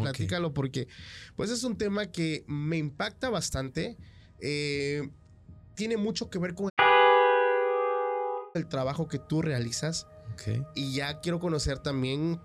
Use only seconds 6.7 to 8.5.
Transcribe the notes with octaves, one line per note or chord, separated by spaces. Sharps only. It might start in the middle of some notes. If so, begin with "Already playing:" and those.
G4 G#4 B4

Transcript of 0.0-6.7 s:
platícalo, porque pues es un tema que me impacta bastante. Eh, tiene mucho que ver con